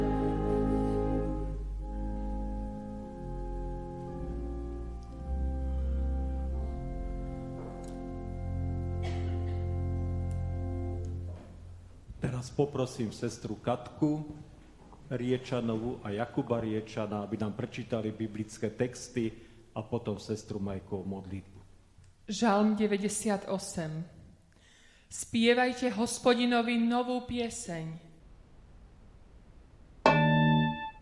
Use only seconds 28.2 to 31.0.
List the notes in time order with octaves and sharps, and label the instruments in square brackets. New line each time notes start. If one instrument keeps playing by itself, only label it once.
[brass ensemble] D#2 [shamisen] D4 [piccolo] A5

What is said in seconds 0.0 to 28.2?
Teraz poprosím sestru Katku Riečanovú a Jakuba Riečana, aby nám prečítali biblické texty a potom sestru Majkovú modlitbu. Žalm 98 Spievajte hospodinovi novú pieseň,